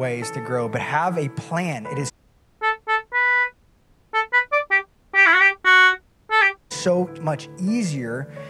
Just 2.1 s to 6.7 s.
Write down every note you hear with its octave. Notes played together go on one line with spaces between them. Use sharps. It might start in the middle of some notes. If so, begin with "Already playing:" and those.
A4
A4
B4
A4
B4
D5
G4
G4
E4
F#4
G4
F#4
A4
G4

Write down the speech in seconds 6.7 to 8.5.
so much easier